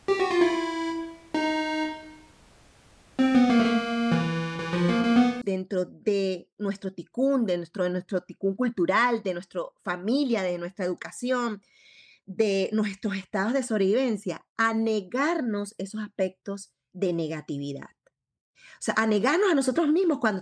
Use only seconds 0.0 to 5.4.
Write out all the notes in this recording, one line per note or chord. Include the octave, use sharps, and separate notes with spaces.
G4
F#4
F4
E4
D#4
C4
B3
A#3
A3
A#3
E3
E3
F3
A#3
A#3
B3